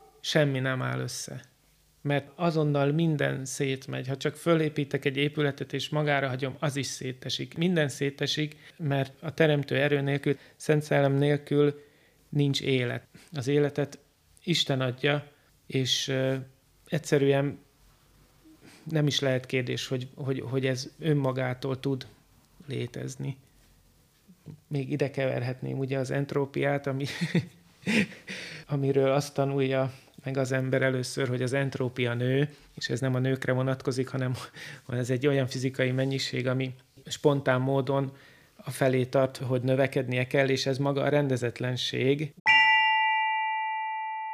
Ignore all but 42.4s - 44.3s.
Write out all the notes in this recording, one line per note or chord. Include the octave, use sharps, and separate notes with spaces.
A5 B6 D7 F7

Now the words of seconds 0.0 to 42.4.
semmi nem áll össze. Mert azonnal minden szétmegy. Ha csak fölépítek egy épületet és magára hagyom, az is szétesik. Minden szétesik, mert a teremtő erő nélkül, Szent Szellem nélkül nincs élet. Az életet Isten adja, és egyszerűen nem is lehet kérdés, hogy, hogy, hogy ez önmagától tud létezni. Még ide keverhetném ugye az entrópiát, ami, amiről azt tanulja meg az ember először, hogy az entrópia nő, és ez nem a nőkre vonatkozik, hanem ez egy olyan fizikai mennyiség, ami spontán módon felé tart, hogy növekednie kell, és ez maga a rendezetlenség.